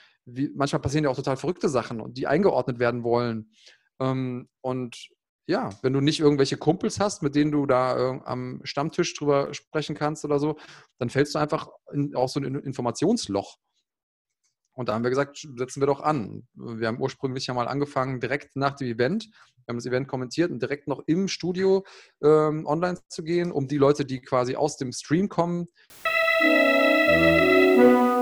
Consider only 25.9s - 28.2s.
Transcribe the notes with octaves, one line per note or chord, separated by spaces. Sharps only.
E5
B3 C#4 D#4
E2 D5
C#4 D#4 F#4
B3